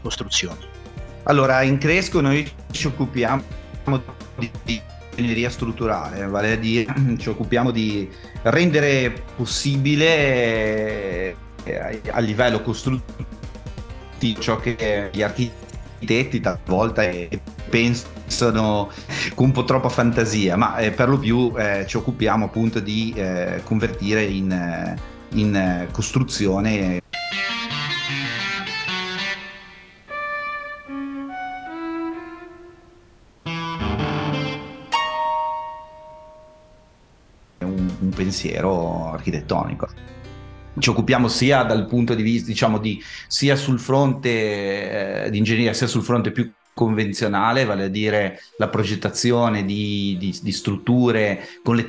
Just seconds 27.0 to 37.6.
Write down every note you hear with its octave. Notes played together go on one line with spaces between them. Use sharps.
F5
G3
A#3
D3
F4
C#3
A#2
G3
A4
F#3
G3
D5
C#4
F#5
E4
F4
E3
D#2 G#2
G2 D3 D#3
C4
D#5 A#5 C#6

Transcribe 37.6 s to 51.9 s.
un, un pensiero architettonico ci occupiamo sia dal punto di vista, diciamo, di, sia sul fronte eh, di ingegneria, sia sul fronte più convenzionale, vale a dire la progettazione di, di, di strutture con le